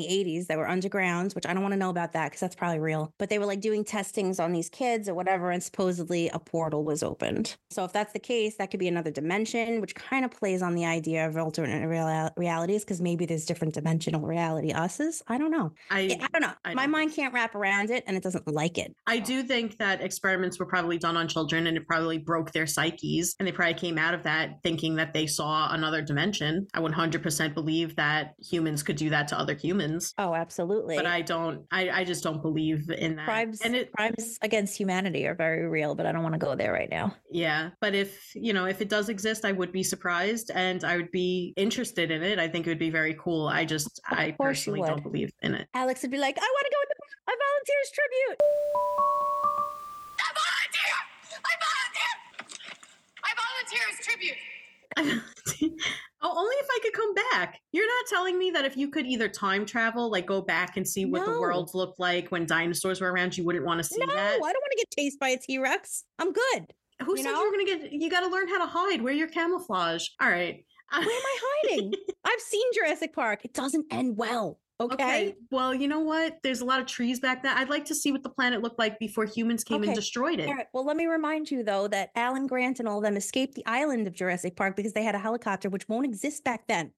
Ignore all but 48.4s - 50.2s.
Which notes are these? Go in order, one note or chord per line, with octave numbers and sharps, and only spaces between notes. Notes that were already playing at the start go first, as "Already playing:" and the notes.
Already playing: D5
B5
C#6
C#6
D6
D6